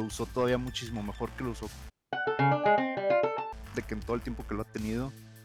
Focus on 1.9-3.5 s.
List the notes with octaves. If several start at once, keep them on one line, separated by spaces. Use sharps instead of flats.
F#5
A4
C#3
D4
G#3
C4
G3
F4
A4
A5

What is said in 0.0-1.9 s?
usó todavía muchísimo mejor que lo usó